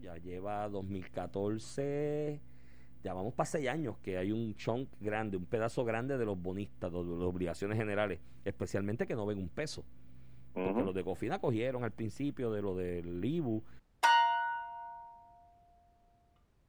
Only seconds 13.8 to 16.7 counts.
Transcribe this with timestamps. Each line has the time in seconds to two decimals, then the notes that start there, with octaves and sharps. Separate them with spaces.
14.03 F5 A#5 F#6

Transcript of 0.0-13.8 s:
Ya lleva 2014, ya vamos para seis años que hay un chunk grande, un pedazo grande de los bonistas, de las obligaciones generales, especialmente que no ven un peso. Porque los de Cofina cogieron al principio de lo del IBU